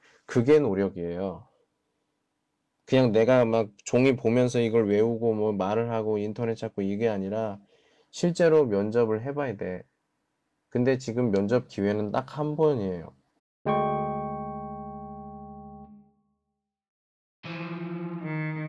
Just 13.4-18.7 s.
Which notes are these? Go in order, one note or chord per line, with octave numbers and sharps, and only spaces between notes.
D2 G#3 G5 C#6
E3 F3
D#3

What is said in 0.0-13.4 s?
그게 노력이에요. 그냥 내가 막 종이 보면서 이걸 외우고 뭐 말을 하고 인터넷 찾고 이게 아니라 실제로 면접을 해봐야 돼. 근데 지금 면접 기회는 딱 한 번이에요.